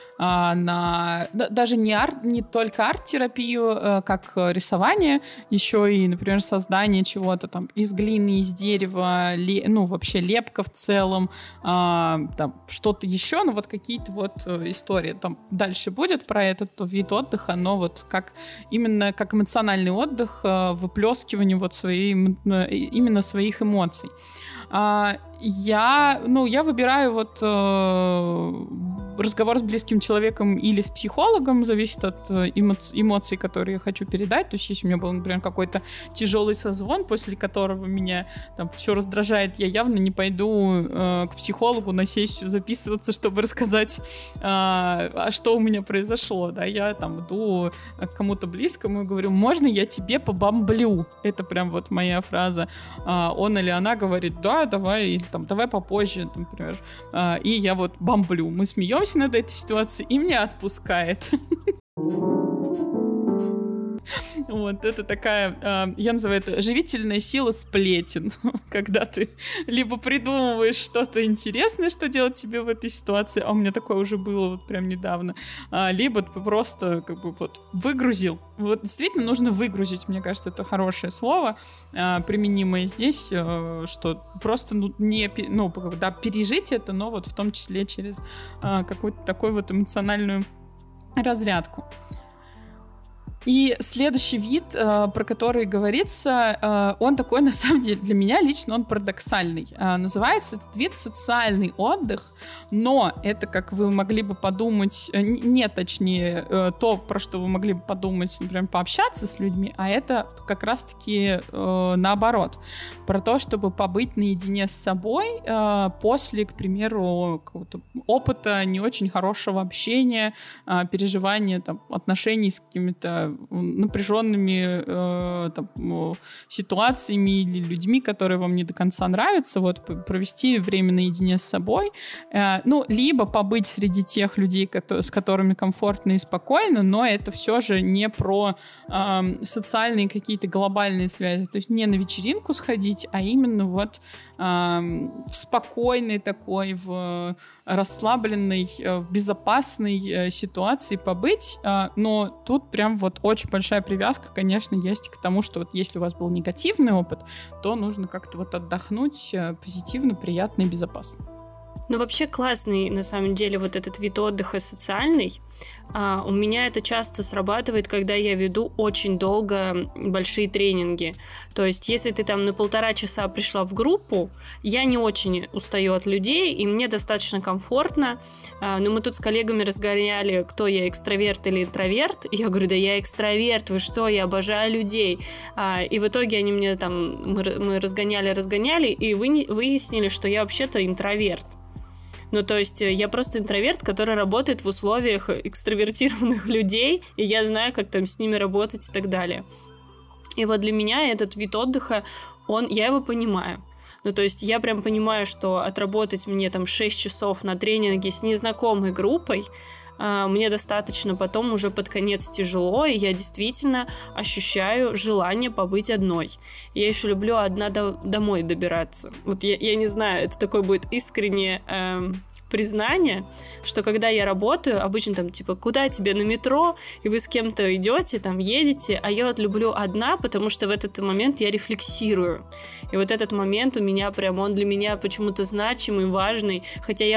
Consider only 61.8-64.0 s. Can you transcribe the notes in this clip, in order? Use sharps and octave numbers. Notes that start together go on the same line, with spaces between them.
D#3 F3
E3 F#3
F3 G3
F#3 G#3
C4 D4
C#4 D#4
F4
D4 E4
A3 B3
G3 A3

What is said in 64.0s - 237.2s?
Вот, это такая, а, я называю это живительная сила сплетен, когда ты либо придумываешь что-то интересное, что делать тебе в этой ситуации, а у меня такое уже было вот прям недавно, а, либо ты просто как бы вот выгрузил. Вот действительно нужно выгрузить, мне кажется, это хорошее слово, а, применимое здесь, э, что просто ну, не, ну, да, пережить это, но вот в том числе через какую-то такую вот эмоциональную разрядку. И следующий вид, э, про который говорится, э, он такой, на самом деле, для меня лично он парадоксальный. Э, называется этот вид социальный отдых, но это, как вы могли бы подумать, не точнее то, про что вы могли бы подумать, например, пообщаться с людьми, а это как раз-таки наоборот. Про то, чтобы побыть наедине с собой после, к примеру, опыта не очень хорошего общения, переживания там, отношений с какими-то напряженными э, там, ситуациями или людьми, которые вам не до конца нравятся, вот провести время наедине с собой, э, ну, либо побыть среди тех людей, с которыми комфортно и спокойно, но это все же не про э, социальные какие-то глобальные связи, то есть не на вечеринку сходить, а именно вот в спокойной такой, в расслабленной, э, в безопасной э, ситуации побыть. Но тут прям вот очень большая привязка, конечно, есть к тому, что вот если у вас был негативный опыт, то нужно как-то вот отдохнуть э, позитивно, приятно и безопасно. Ну, вообще классный, на самом деле, вот этот вид отдыха социальный. А, у меня это часто срабатывает, когда я веду очень долго большие тренинги. То есть, если ты там на полтора часа пришла в группу, я не очень устаю от людей, и мне достаточно комфортно. А, но мы тут с коллегами разгоняли, кто я, экстраверт или интроверт. И я говорю, да я экстраверт, вы что, я обожаю людей. А, и в итоге они мне там, мы, мы разгоняли, разгоняли, и вы, выяснили, что я вообще-то интроверт. Ну, то есть э, я просто интроверт, который работает в условиях экстравертированных людей, и я знаю, как там с ними работать и так далее. И вот для меня этот вид отдыха, он, я его понимаю. Ну, то есть я прям понимаю, что отработать мне там 6 часов на тренинге с незнакомой группой, мне достаточно потом уже под конец тяжело, и я действительно ощущаю желание побыть одной. Я еще люблю одна до, домой добираться. Вот я, я не знаю, это такое будет искреннее эм, признание, что когда я работаю, обычно там типа, куда тебе на метро, и вы с кем-то идете, там едете, а я вот люблю одна, потому что в этот момент я рефлексирую. И вот этот момент у меня прям, он для меня почему-то значимый, важный, хотя я